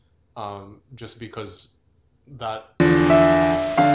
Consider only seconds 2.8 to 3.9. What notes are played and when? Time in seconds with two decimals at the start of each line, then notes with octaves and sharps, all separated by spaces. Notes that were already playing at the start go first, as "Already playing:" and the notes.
Already playing: E2 D3 F3
3.10 E5
3.77 D3 F5